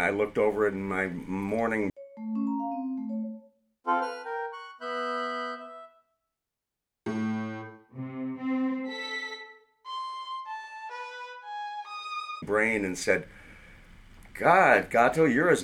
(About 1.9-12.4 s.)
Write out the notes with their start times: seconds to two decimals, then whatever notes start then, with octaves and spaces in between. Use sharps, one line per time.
1.97 C#5
2.17 A3
2.35 C#4
2.47 A#5
2.59 F5
2.72 C4
2.97 A3
3.09 C#5
3.87 C4 F4 A4
4.02 B4 F6
4.25 A#4 G5
4.53 C#6 F#6
4.81 B3 E5 B5 F#6 G6
5.60 E5
7.06 A2
7.94 C3
8.38 C4
8.87 A4 B6
9.87 C6
10.47 A5
10.91 B4
11.44 G#5
11.87 D#6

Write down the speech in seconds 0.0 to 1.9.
I looked over it in my morning